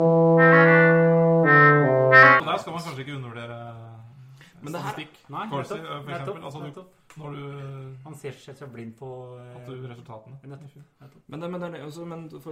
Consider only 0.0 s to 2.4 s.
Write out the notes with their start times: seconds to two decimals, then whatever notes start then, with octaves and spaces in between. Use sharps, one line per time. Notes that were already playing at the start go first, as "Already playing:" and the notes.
Already playing: E3
0.38 C4
0.52 C#4
0.66 D4
1.44 D3 C4
1.84 C3
2.12 C4
2.23 C#4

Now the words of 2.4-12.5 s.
Og der skal man kanskje ikke undervurdere Men det her- statistikk. Nei, Corsi, nettopp, for nettopp, eksempel. Altså, du, når du Man ser seg blind på eh, At du resultatene. Nettopp. nettopp. Men, det, men, det er også, men for